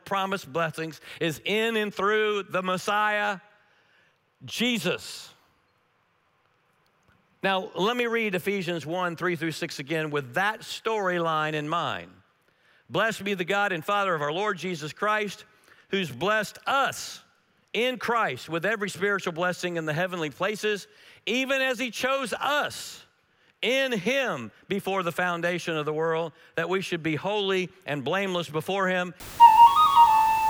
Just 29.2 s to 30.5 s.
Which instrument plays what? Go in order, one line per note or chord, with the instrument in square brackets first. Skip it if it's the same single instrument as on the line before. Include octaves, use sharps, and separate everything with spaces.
[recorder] A#5
A5
A#5
C#6
D#6
C#6
A#5
A5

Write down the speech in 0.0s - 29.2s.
promised blessings is in and through the Messiah, Jesus. Now, let me read Ephesians 1 3 through 6 again with that storyline in mind. Blessed be the God and Father of our Lord Jesus Christ, who's blessed us in Christ with every spiritual blessing in the heavenly places, even as he chose us in him before the foundation of the world, that we should be holy and blameless before him.